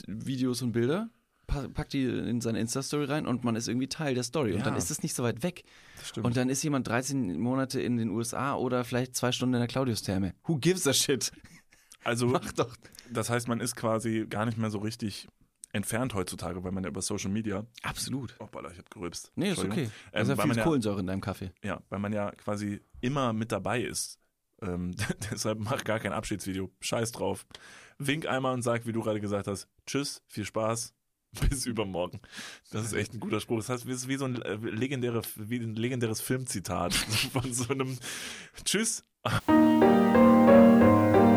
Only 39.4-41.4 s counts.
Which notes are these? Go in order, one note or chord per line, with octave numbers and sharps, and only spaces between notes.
A#2 D#4
G3 A#3 G4
A#2 C5
G3 A#3 C#5
G#2 C5
G3 A#3 G4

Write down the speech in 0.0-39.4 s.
Videos und Bilder, packt die in seine Insta-Story rein und man ist irgendwie Teil der Story. Und Ja. dann ist es nicht so weit weg. Das stimmt. Und dann ist jemand 13 Monate in den USA oder vielleicht zwei Stunden in der Claudius-Therme. Who gives a shit? also, Mach doch. das heißt, man ist quasi gar nicht mehr so richtig entfernt heutzutage, weil man ja über Social Media. Absolut. Oh, Balla, ich hab gerübst. Nee, ist okay. Ist Ähm, ja viel ja, Kohlensäure in deinem Kaffee. ja, weil man ja quasi immer mit dabei ist. Ähm, deshalb mach gar kein Abschiedsvideo. Scheiß drauf. Wink einmal und sag, wie du gerade gesagt hast, tschüss, viel Spaß. Bis übermorgen. Das ist echt ein guter Spruch. Das heißt, es ist wie so ein, äh, legendäre, wie ein legendäres Filmzitat von so einem Tschüss,